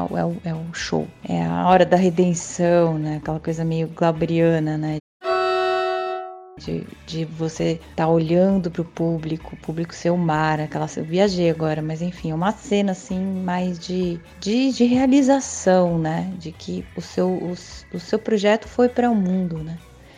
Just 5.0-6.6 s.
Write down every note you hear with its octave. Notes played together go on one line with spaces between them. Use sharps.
F#4 E5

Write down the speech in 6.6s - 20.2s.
De, de você estar tá olhando para o público, o público ser o mar, aquela... Eu viajei agora, mas enfim, uma cena assim mais de, de, de realização, né? De que o seu, o, o seu projeto foi para o mundo, né?